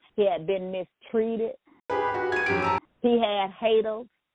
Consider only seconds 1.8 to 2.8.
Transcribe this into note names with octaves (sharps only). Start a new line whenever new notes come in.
G4 G#4 B4
F#4
G#6 D#7
F#2 G4 D7
A5 A#5 E6